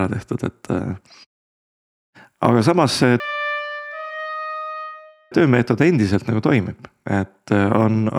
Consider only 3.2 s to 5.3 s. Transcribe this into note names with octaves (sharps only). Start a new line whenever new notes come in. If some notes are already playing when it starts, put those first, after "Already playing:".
Already playing: D5
D#5